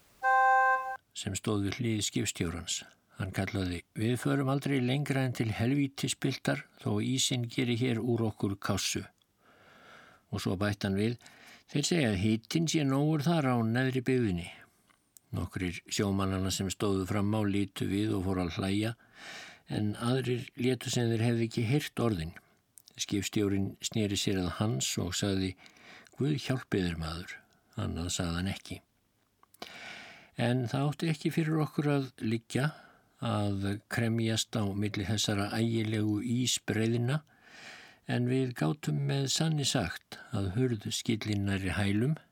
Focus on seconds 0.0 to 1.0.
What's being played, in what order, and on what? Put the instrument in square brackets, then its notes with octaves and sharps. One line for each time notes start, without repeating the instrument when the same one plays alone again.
[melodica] C5 [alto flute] G5